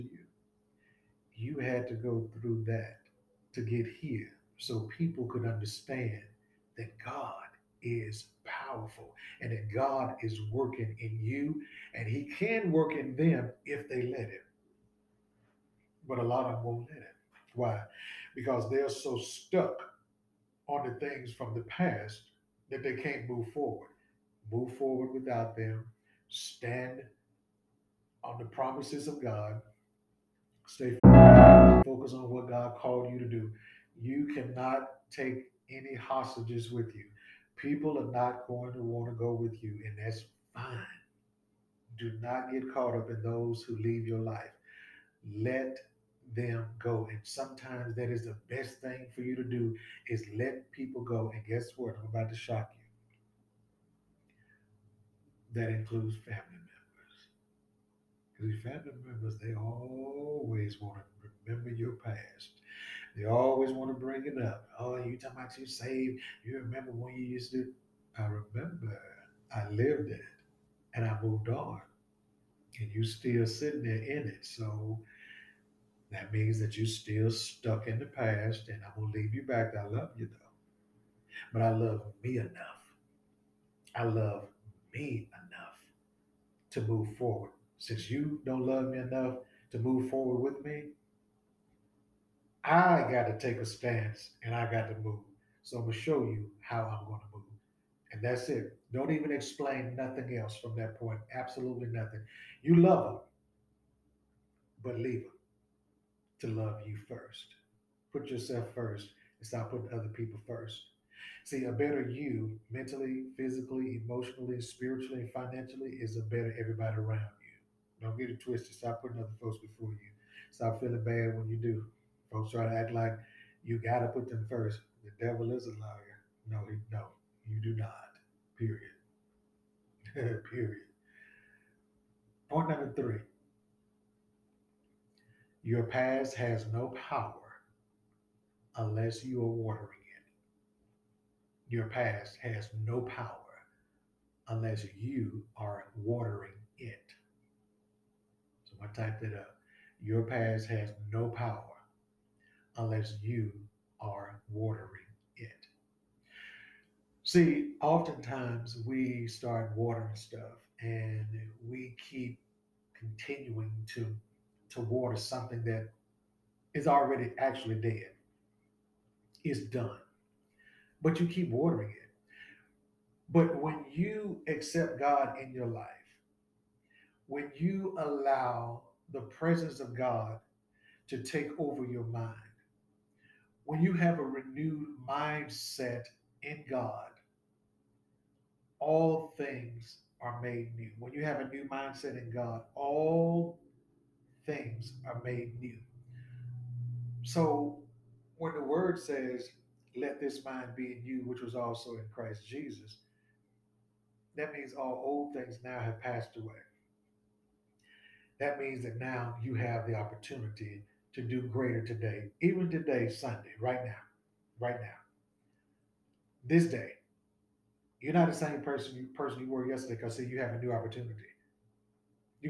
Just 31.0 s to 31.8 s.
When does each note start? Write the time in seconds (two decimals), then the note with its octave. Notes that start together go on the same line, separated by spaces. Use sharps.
31.04 B1 B2
31.14 E5 G#5
31.26 D#5 F#5
31.36 B1 B2 E5 G#5